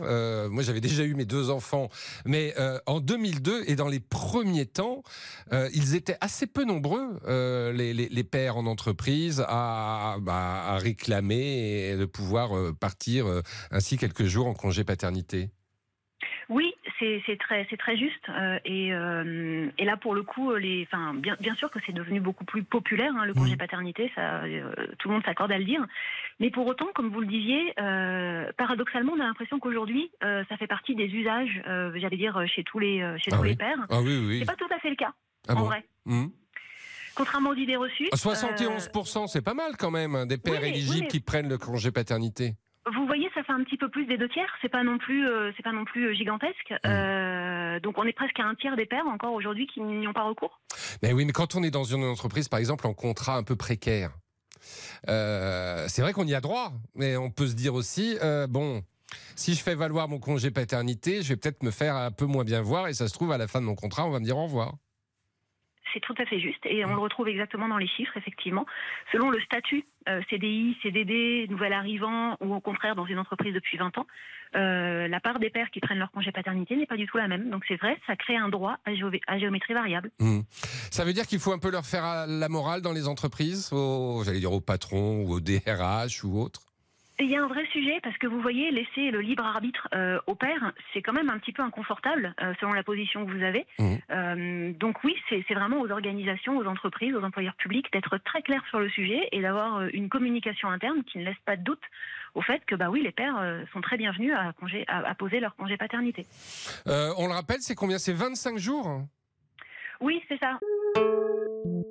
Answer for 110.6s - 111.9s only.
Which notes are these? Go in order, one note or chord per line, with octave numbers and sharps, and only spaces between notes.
G#4
A3
F3